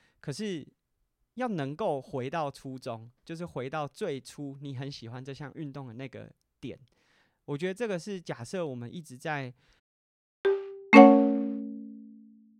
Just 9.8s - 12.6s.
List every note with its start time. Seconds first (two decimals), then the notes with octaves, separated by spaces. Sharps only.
10.45 G4
10.93 A3 C#4 A#4 C#5 F#5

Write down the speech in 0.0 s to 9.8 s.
可是。要能够回到初衷，就是回到最初你很喜欢这项运动的那个点。我觉得这个是假设我们一直在